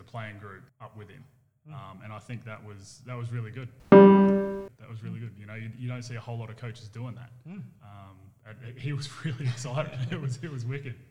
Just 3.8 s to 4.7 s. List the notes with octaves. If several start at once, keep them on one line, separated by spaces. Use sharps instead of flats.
G3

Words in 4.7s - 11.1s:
That was really good. You know, you, you don't see a whole lot of coaches doing that. Um, and he was really excited. it was it was wicked.